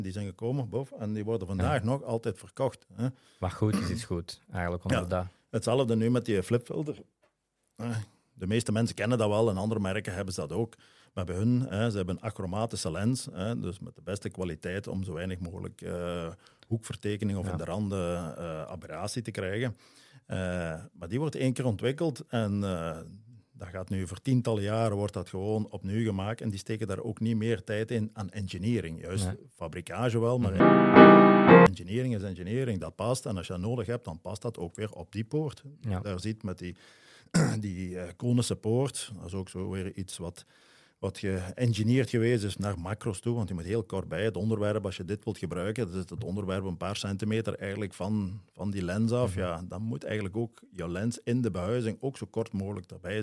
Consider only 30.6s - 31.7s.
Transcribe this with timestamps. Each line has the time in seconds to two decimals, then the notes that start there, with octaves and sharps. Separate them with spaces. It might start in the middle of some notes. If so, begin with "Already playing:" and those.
Already playing: C#3 E3 G3 B3 D#4
30.94 C#3 E3 G3 B3 D#4
31.47 C#3 F3 A#3